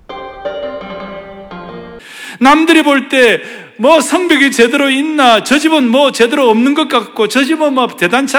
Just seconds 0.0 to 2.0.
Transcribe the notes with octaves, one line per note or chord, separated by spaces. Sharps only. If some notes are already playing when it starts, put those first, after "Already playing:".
G4 C5
A#4 D5
C4
G3
F3
G3
F3
A#3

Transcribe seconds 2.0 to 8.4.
남들이 볼 때 뭐 성벽이 제대로 있나, 저 집은 뭐 제대로 없는 것 같고, 저 집은 뭐 대단치